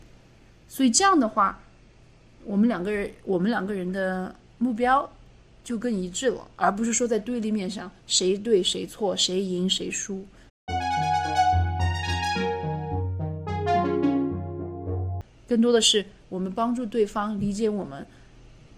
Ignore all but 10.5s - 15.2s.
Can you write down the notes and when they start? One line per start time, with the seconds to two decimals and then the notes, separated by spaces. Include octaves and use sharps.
10.68 F2 F#5
10.80 G#5
10.90 F#5
10.97 D#3 G#5
11.13 F#5
11.23 D#3 G#5
11.35 F#5
11.53 F2
11.79 F2 A#5
11.94 A#5
12.03 G#5
12.08 F2 A#5
12.22 G#5
12.35 F#3 A#4
12.63 D#3
12.91 F#2
13.19 D#3
13.47 F#2 G#4
13.66 F4
13.75 F#3
13.84 C#4
14.02 D#3 C#4
14.31 F#2
14.59 F#2
14.86 F#2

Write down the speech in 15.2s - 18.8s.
更多的是我们帮助对方理解我们。